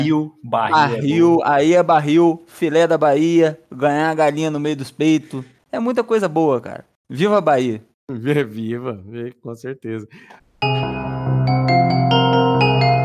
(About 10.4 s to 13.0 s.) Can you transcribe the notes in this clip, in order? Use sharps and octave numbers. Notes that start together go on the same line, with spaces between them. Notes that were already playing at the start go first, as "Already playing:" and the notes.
C3 G#4 G#5
C2
C3
C2
C4 F#5
F3 F5
C3 F#5
C4 A#4 A#5
C4 A#4 A#5
C2
G#4 G#5
C3
F5